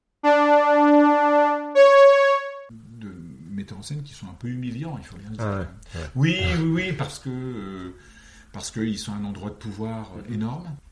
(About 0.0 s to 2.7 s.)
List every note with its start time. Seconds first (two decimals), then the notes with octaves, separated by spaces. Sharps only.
0.23 D4
1.75 C#5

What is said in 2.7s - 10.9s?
de metteurs en scène qui sont un peu humiliants, il faut bien le dire. Ah ouais, ouais. Oui, oui, oui, parce que euh, parce qu'ils sont un endroit de pouvoir euh, énorme,